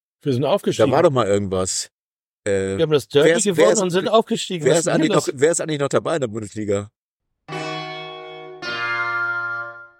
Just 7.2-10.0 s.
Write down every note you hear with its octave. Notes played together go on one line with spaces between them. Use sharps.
D#3 F#4
A#2 F4